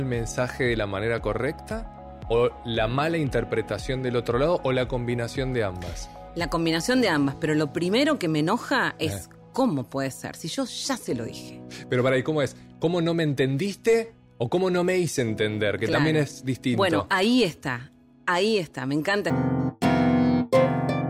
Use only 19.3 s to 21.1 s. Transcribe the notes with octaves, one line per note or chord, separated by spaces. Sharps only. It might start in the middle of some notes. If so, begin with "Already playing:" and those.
Already playing: F2 C3 D#3 B3
F2 C3 D#3 B3
F2 C3 D#3 B3 C5
D5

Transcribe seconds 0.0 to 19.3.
mensaje de la manera correcta o la mala interpretación del otro lado o la combinación de ambas. La combinación de ambas, pero lo primero que me enoja es eh. cómo puede ser, si yo ya se lo dije. Pero para ahí, ¿cómo es? ¿Cómo no me entendiste o cómo no me hice entender? Que también es distinto. Bueno, ahí está, ahí está, me encanta